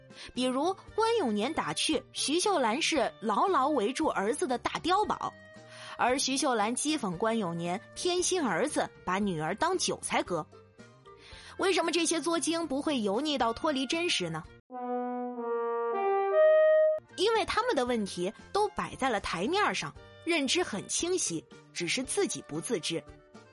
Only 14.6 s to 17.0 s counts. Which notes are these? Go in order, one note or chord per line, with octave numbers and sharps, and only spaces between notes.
B3
A#3
G4
D#5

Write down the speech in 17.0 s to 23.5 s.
因为他们的问题都摆在了台面上，认知很清晰，只是自己不自知。